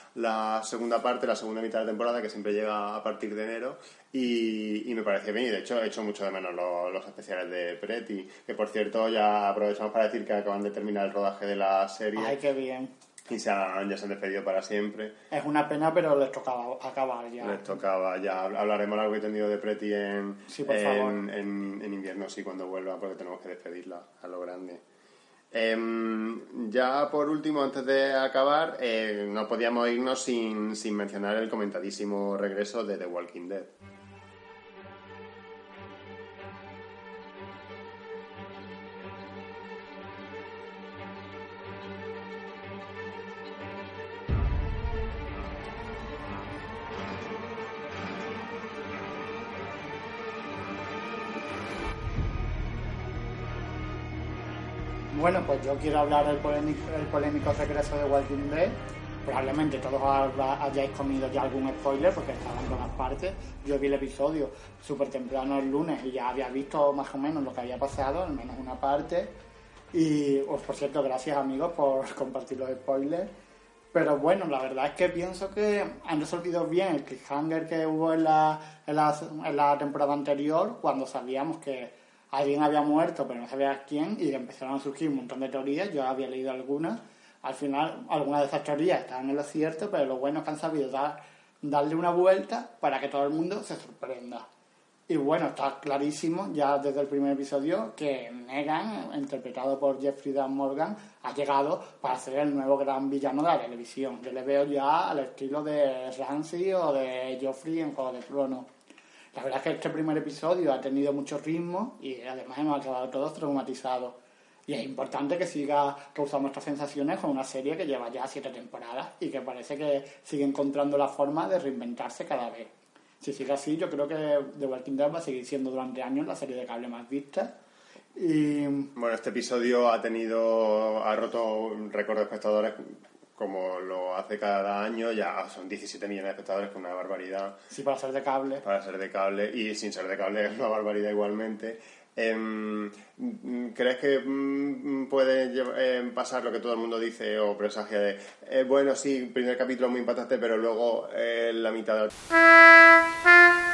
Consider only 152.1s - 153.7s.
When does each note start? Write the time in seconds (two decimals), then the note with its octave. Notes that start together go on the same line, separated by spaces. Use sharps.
152.33 E4
153.26 F4